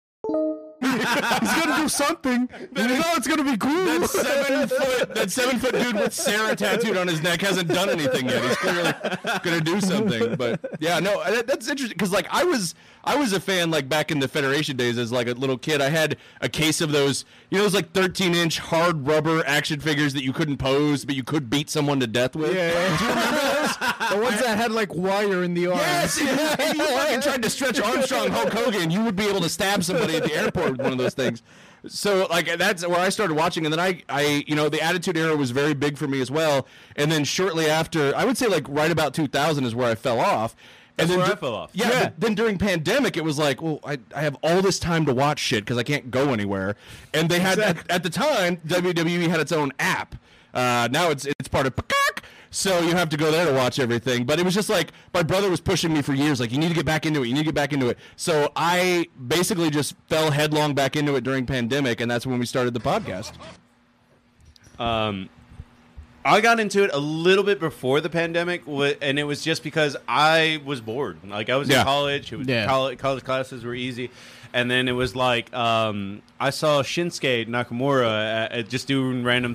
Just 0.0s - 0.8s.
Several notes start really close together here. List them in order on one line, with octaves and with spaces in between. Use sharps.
A4 D#4 D#5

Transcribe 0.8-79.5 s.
He's gonna do something. You know it's gonna be cool. That seven foot that seven foot dude with Sarah tattooed on his neck hasn't done anything yet. He's clearly gonna do something. But yeah, no, that, that's interesting because like I was I was a fan like back in the Federation days as like a little kid. I had a case of those you know those like thirteen inch hard rubber action figures that you couldn't pose but you could beat someone to death with. Yeah, yeah. Do you remember those? the ones that had like wire in the arms. Yes, if you, fucking tried to stretch Armstrong Hulk Hogan, you would be able to stab somebody at the airport with one of those things. So like that's where I started watching, and then I, I, you know, the Attitude Era was very big for me as well. And then shortly after, I would say like right about 2000 is where I fell off. And That's then where I fell off. Yeah, Yeah. But then during pandemic, it was like, well, I, I have all this time to watch shit because I can't go anywhere. And they had at, at the time WWE had its own app. Uh, now it's it's part of Peacock, so you have to go there to watch everything. But it was just like my brother was pushing me for years, like you need to get back into it, you need to get back into it. So I basically just fell headlong back into it during pandemic, and that's when we started the podcast. Um, I got into it a little bit before the pandemic, and it was just because I was bored. Like I was Yeah. in college, it was Yeah. college, college classes were easy, and then it was like um, I saw Shinsuke Nakamura uh, uh, just doing random